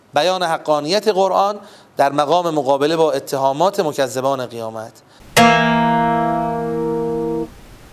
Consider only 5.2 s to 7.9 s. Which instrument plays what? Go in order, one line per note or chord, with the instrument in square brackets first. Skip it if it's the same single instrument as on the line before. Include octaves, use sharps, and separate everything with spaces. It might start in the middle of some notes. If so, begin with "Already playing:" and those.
[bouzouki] E3 A#3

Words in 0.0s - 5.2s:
بیان حقانیت قرآن در مقام مقابله با اتهامات مکذبان قیامت.